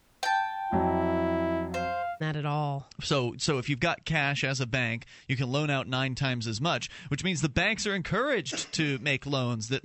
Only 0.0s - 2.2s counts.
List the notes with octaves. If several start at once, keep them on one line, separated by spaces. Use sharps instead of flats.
G5 A5
F2 F#3 E4
C5 F5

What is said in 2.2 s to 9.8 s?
that at all. So, so if you've got cash as a bank, you can loan out nine times as much, which means the banks are encouraged to make loans that